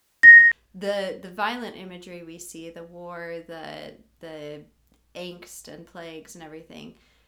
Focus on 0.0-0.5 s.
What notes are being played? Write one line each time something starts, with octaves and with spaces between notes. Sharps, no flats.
A#6